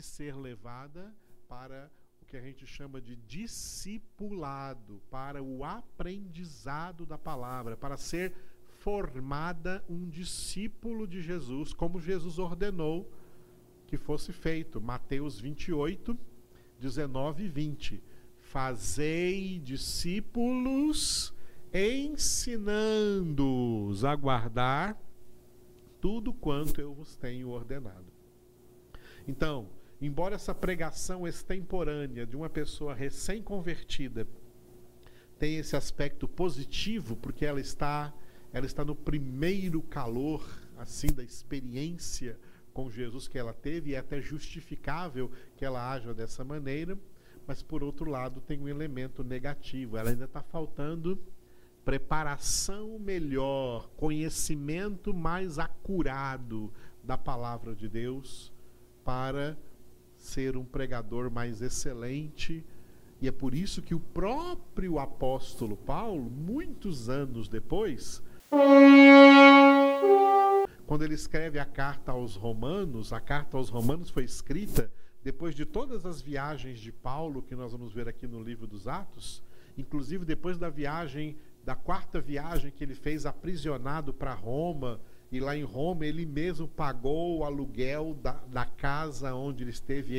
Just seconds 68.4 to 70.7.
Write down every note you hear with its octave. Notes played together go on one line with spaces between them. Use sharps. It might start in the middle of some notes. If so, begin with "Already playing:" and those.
C#4
G4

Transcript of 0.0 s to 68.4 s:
ser levada para o que a gente chama de discipulado, para o aprendizado da palavra, para ser formada um discípulo de Jesus, como Jesus ordenou que fosse feito. Mateus 28, 19 e 20. Fazei discípulos, ensinando-os a guardar tudo quanto eu vos tenho ordenado. Então, embora essa pregação extemporânea de uma pessoa recém-convertida tenha esse aspecto positivo, porque ela está ela está no primeiro calor assim da experiência com Jesus que ela teve e é até justificável que ela haja dessa maneira, mas por outro lado tem um elemento negativo, ela ainda está faltando preparação melhor, conhecimento mais acurado da palavra de Deus para ser um pregador mais excelente. E é por isso que o próprio apóstolo Paulo, muitos anos depois,